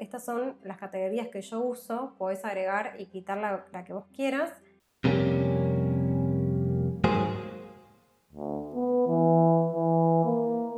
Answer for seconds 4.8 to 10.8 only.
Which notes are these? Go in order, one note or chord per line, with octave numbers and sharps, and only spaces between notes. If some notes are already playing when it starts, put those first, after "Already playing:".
F2 C3 G3 A#3 C#4
G#2 F#3 A#3 G#4 C5
D2
B3
E3
E3
A#3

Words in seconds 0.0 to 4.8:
Estas son las categorías que yo uso. Podés agregar y quitar la, que vos quieras.